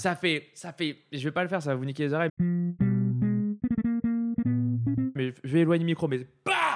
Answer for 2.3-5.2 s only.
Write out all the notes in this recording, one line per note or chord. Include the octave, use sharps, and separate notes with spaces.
F3
B2 G3
G#3
B3
A#3
A3
A#3
A#3
A#3
A#2 B3
C#4
C4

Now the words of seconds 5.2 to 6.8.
mais je vais éloigner le micro, mais bah,